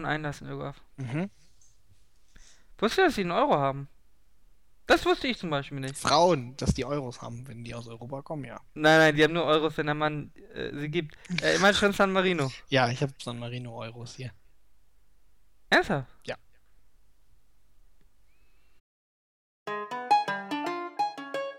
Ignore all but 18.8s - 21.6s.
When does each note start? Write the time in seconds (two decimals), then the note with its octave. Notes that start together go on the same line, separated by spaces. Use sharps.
19.67 G#3
19.91 B3
20.11 G#5
20.28 G3
20.51 D4
20.66 F4
20.99 G#5
21.17 C#4
21.34 C#5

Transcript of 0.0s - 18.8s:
einlassen, Ögaf. Mhm. Wusstest du, dass sie einen Euro haben? Das wusste ich zum Beispiel nicht. Frauen, dass die Euros haben, wenn die aus Europa kommen, ja. Nein, nein, die haben nur Euros, wenn der Mann äh, sie gibt. Äh, immer schon San Marino. Ja, ich habe San Marino Euros hier. Ernsthaft?